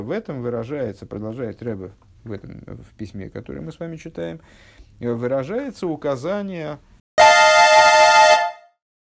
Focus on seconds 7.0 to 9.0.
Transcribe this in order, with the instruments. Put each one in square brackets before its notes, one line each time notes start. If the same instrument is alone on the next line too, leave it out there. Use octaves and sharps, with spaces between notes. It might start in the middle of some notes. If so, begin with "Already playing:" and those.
[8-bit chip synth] D#5 F5 A5